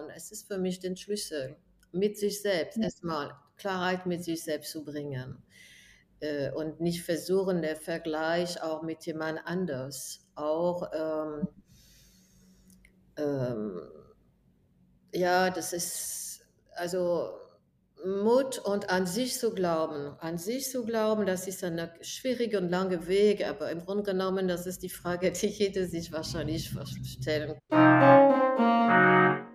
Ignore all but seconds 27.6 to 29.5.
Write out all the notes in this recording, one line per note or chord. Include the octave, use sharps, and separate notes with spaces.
C3 F3 C4 D#4
C#4
C4
A#3
C#3 F#3 A#3 D#4 F#4